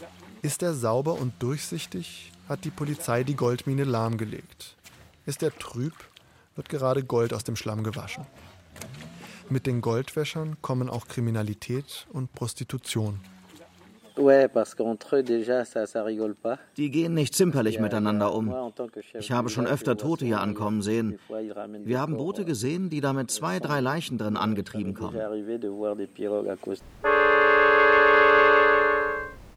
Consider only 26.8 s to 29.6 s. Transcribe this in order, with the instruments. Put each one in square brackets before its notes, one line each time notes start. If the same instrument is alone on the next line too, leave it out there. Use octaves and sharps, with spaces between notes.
[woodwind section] D4 G#4 A4 C5 C#5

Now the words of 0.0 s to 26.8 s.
Ist er sauber und durchsichtig, hat die Polizei die Goldmine lahmgelegt. Ist er trüb, wird gerade Gold aus dem Schlamm gewaschen. Mit den Goldwäschern kommen auch Kriminalität und Prostitution. Die gehen nicht zimperlich Ja, miteinander um. Ich habe schon öfter Tote hier ankommen sehen. Wir haben Boote euh, gesehen, die da mit zwei, drei Leichen drin angetrieben kommen.